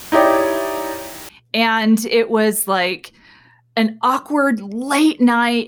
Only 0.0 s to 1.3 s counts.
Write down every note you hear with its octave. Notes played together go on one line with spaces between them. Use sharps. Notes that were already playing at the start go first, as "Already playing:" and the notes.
D#4 E4 G4 C#5 D5